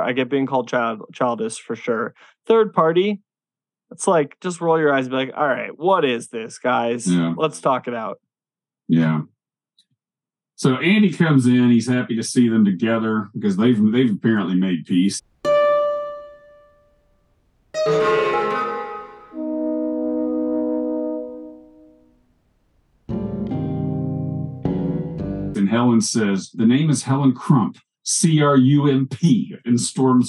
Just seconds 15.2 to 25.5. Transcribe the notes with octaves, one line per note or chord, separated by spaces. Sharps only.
D5
D#5
D#3 F#3 A4
C#3 G#3 F4
C5
A#4 G#5
B3
B3 D#4
C#2 A2 F3 G3
G2 C3 D#3 C4
D2 E3 F#3 C#4
G1 G2